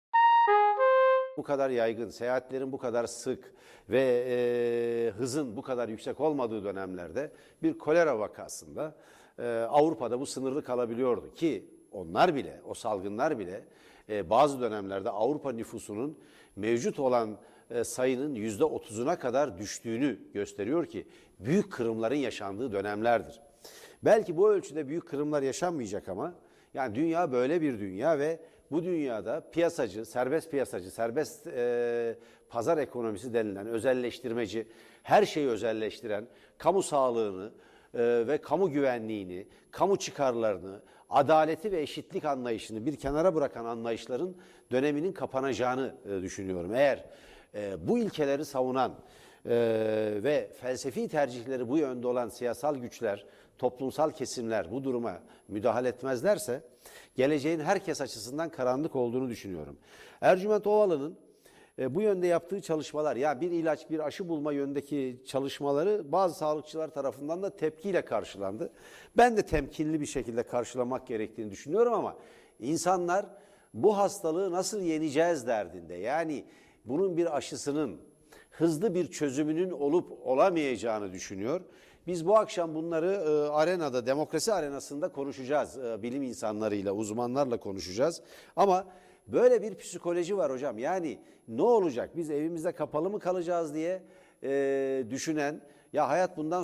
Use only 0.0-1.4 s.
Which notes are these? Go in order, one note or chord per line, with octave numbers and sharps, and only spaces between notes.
A#5
G#4
C5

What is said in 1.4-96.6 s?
bu kadar yaygın, seyahatlerin bu kadar sık ve e, hızın bu kadar yüksek olmadığı dönemlerde bir kolera vakasında e, Avrupa'da bu sınırlı kalabiliyordu ki onlar bile, o salgınlar bile e, bazı dönemlerde Avrupa nüfusunun mevcut olan e, sayının yüzde otuzuna kadar düştüğünü gösteriyor ki büyük kırımların yaşandığı dönemlerdir. Belki bu ölçüde büyük kırımlar yaşanmayacak ama yani dünya böyle bir dünya ve bu dünyada piyasacı, serbest piyasacı, serbest e, pazar ekonomisi denilen özelleştirmeci, her şeyi özelleştiren, kamu sağlığını e, ve kamu güvenliğini, kamu çıkarlarını, adaleti ve eşitlik anlayışını bir kenara bırakan anlayışların döneminin kapanacağını e, düşünüyorum. Eğer e, bu ilkeleri savunan e, ve felsefi tercihleri bu yönde olan siyasal güçler, toplumsal kesimler bu duruma müdahale etmezlerse geleceğin herkes açısından karanlık olduğunu düşünüyorum. Ercüment Ovalı'nın e, bu yönde yaptığı çalışmalar ya bir ilaç bir aşı bulma yöndeki çalışmaları bazı sağlıkçılar tarafından da tepkiyle karşılandı. Ben de temkinli bir şekilde karşılamak gerektiğini düşünüyorum ama insanlar bu hastalığı nasıl yeneceğiz derdinde. Yani bunun bir aşısının hızlı bir çözümünün olup olamayacağını düşünüyor. Biz bu akşam bunları e, arenada, demokrasi arenasında konuşacağız. E, bilim insanlarıyla, uzmanlarla konuşacağız. Ama böyle bir psikoloji var hocam. Yani ne olacak? Biz evimizde kapalı mı kalacağız diye e, düşünen, ya hayat bundan